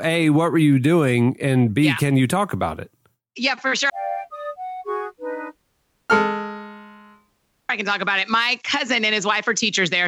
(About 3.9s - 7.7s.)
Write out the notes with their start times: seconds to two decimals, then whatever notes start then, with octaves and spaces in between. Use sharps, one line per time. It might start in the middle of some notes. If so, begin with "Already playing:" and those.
3.92 D5 F5 G5
4.31 D5 D#6
4.57 F#5
4.85 F#4 G#4 C#6
5.19 D4 D#4 B4
6.10 G#3 A4 F6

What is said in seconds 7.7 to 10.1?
I can talk about it. My cousin and his wife are teachers there.